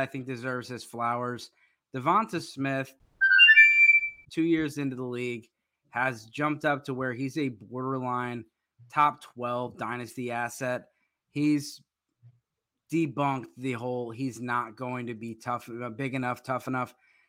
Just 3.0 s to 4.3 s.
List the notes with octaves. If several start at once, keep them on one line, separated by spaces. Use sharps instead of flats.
G6
F#6
F7
A6
D7